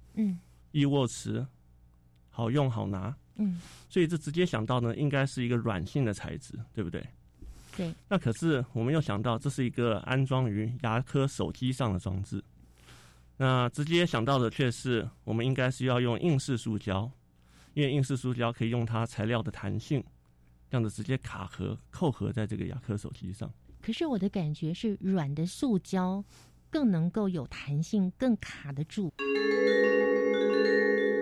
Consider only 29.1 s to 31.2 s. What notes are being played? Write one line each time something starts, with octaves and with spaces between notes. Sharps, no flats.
C#4 G#4
G#3 A4
G#3 B4
F#4 A#4
C#4
G#3
G#3
F#4
G#4
C#4 A4
G#3 A#4
G#3
F#4